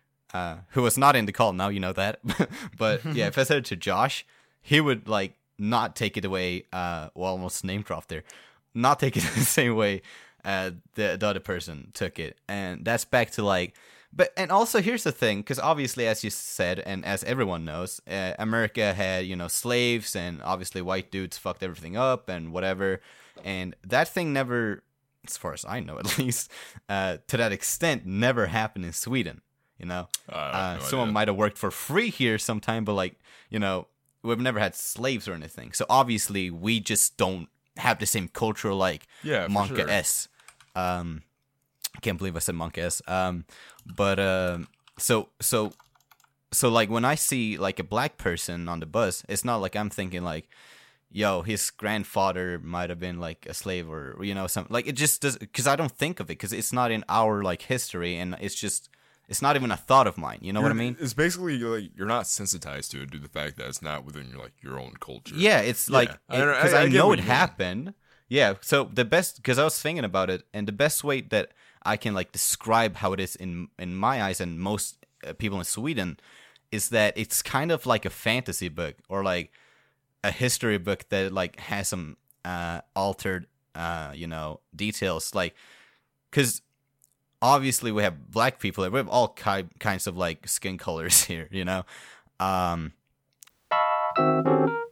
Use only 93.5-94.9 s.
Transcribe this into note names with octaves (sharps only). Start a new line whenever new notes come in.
D#5 F5 A5 B5 C#6 E6
D#3 C4 F#4 E5 E6
D#3 C4 C#4 F#4 G4 A4
A#4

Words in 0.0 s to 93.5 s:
uh, who was not in the call. Now you know that. but yeah, if I said it to Josh, he would like not take it away. Uh, well, almost name drop there. Not take it the same way uh, the the other person took it, and that's back to like. But and also here's the thing, because obviously, as you said, and as everyone knows, uh, America had you know slaves, and obviously white dudes fucked everything up and whatever, and that thing never, as far as I know at least, uh, to that extent, never happened in Sweden. You know, uh, no someone idea. might have worked for free here sometime, but like you know, we've never had slaves or anything. So obviously, we just don't have the same cultural like Yeah, Monka sure. S. Um, can't believe I said Monka S. Um, but um, so so so like when I see like a black person on the bus, it's not like I'm thinking like, yo, his grandfather might have been like a slave or you know something like it just does because I don't think of it because it's not in our like history and it's just it's not even a thought of mine. You know what I mean? It's basically like you're not sensitized to it due to the fact that it's not within your like your own culture. Yeah, it's like I because I- I, I get know it happened. Yeah, so the best because I was thinking about it, and the best way that I can like describe how it is in in my eyes and most uh, people in Sweden is that it's kind of like a fantasy book or like a history book that like has some uh altered uh you know details. Like because obviously we have black people we have all ki- kinds of like skin colors here you know? Um